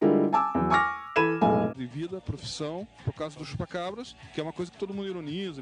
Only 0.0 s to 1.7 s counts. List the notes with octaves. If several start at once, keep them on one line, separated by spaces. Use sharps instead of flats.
D3 G3 G#3 E4 F4 A#4
G#5 A5 D6 E6
E2 F#3
G#5 C#6 D6 F6 A#6
E3 A4 B5 G#6 D#7 E7
F1 B1 A2 G#3 G#5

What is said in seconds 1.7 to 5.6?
de vida, profissão, por causa do chupacabras, que é uma coisa que todo mundo ironiza